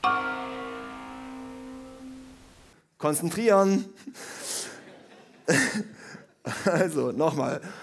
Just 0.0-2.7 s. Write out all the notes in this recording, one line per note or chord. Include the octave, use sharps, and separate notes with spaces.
C4 A#4 F#5 C#6 D6 F6